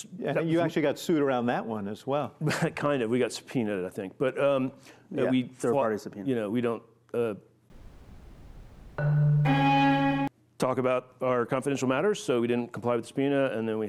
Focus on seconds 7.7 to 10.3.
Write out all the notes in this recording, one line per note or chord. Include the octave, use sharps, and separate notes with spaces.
D3
C#4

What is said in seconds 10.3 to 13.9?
talk about our confidential matters, so we didn't comply with the subpoena, and then we